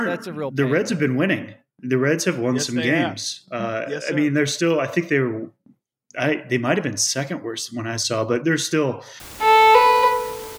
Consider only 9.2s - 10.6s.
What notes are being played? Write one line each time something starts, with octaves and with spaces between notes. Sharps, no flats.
A4
B4